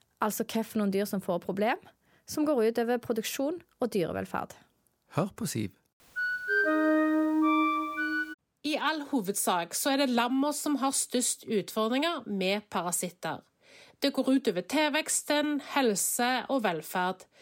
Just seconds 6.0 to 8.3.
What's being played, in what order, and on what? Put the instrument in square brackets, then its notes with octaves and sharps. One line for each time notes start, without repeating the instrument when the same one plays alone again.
[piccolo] F#6
[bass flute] G#4 [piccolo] G6
[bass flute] D#4 [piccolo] D#5
[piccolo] D6
F#6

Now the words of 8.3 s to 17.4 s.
I all hovedsak så er det lammer som har størst utfordringer med parasitter. Det går ut over tilveksten, helse og velferd,